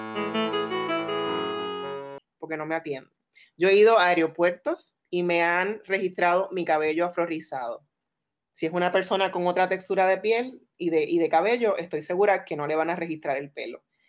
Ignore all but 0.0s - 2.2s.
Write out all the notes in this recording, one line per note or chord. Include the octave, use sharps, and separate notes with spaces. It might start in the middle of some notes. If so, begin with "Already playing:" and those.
Already playing: A2
E3 G#3
A3
A2
G#4
E3 F#4
E4
A2
G#4
F#2
F#2
C#3